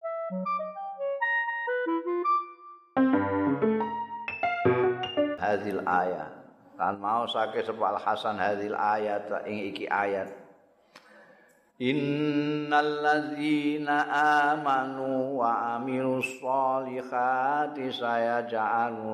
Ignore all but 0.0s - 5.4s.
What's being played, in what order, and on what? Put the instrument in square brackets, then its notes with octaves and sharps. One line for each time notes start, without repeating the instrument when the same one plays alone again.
[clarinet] E5
F#3
D6
D#5
G5
C#5
A#5
A#5
B4
E4
F4
D6
[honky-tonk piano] C4
G2
C#3
A3
A#5
E7
F5
B2
F#4
F7
D4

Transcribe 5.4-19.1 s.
hadhil ayat. Kan mau sake sapa Al Hasan hadhil ayat ing iki ayat. Innal ladzina amanu wa amilus solihati sayaj'alu